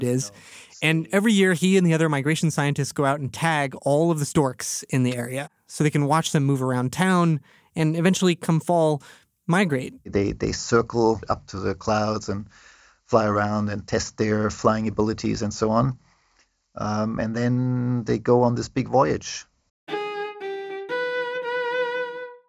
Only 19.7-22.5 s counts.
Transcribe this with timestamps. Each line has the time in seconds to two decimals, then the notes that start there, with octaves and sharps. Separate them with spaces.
19.88 G#4
20.41 G4
20.89 B4
21.44 B4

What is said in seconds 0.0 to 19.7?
is. And every year, he and the other migration scientists go out and tag all of the storks in the area so they can watch them move around town and eventually, come fall, migrate. They, they circle up to the clouds and fly around and test their flying abilities and so on. Um, and then they go on this big voyage.